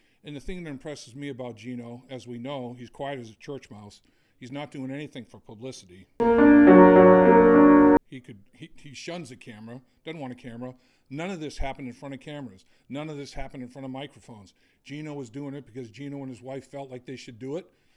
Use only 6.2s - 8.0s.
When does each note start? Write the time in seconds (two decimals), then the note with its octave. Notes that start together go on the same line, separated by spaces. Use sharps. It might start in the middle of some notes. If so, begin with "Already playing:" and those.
Already playing: A#3
6.38 D4
6.67 F#3
6.96 F#3
7.25 A#3
7.54 D4